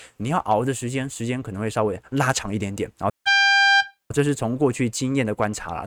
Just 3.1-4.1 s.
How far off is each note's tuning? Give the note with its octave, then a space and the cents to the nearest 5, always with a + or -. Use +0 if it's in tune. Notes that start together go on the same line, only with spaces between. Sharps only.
G5 +20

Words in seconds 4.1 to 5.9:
这是从过去经验的观察了。